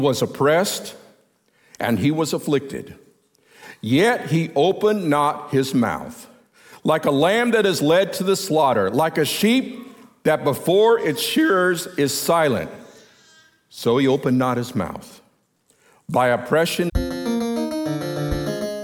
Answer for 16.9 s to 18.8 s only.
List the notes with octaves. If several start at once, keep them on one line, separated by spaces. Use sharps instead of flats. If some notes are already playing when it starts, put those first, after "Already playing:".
F3 C4
F3
A#3
A#3
D#4
D#4
D3
F3
D3
F3 C#4
G#3
G#3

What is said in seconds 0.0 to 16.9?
was oppressed and he was afflicted. Yet he opened not his mouth. Like a lamb that is led to the slaughter, like a sheep that before its shearers is silent, so he opened not his mouth. By oppression